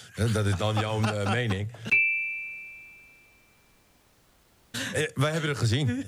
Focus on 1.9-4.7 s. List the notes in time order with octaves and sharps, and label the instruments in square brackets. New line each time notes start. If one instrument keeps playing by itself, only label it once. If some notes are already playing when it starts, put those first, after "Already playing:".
[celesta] D7 E7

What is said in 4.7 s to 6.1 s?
Eh, wij hebben het gezien.